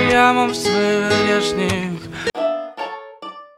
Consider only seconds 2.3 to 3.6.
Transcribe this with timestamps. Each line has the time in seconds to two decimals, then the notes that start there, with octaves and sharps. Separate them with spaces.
2.35 A#3 B3 D4 C#5 E5
2.77 A4 A#4 C#5 G5 A5
3.22 D5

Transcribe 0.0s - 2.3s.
приямов своих